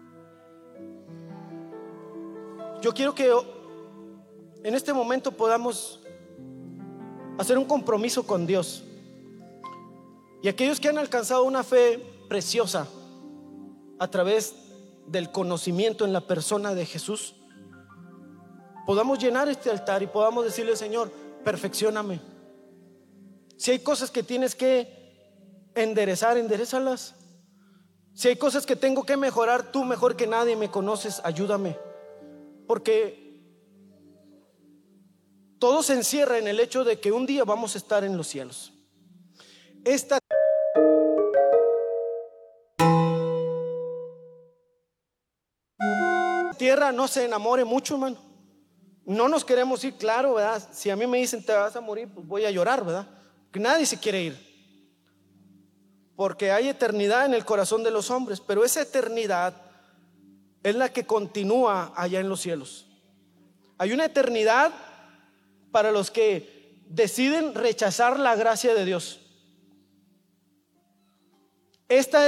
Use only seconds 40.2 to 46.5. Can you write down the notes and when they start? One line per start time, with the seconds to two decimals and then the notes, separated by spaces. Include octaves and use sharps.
40.31 C#5 D#5
40.75 D#4 A4 A#4 D#5 E5
41.18 G#4
41.34 C#5 F5
41.53 A#4 E5
42.79 E3 B4 C5
45.80 G#3 F5 F#5
45.99 F4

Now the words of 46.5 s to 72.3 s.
tierra no se enamore mucho, hermano. No nos queremos ir, claro, ¿verdad? Si a mí me dicen te vas a morir, pues voy a llorar, ¿verdad? Que nadie se quiere ir. Porque hay eternidad en el corazón de los hombres, pero esa eternidad es la que continúa allá en los cielos. Hay una eternidad para los que deciden rechazar la gracia de Dios. Esta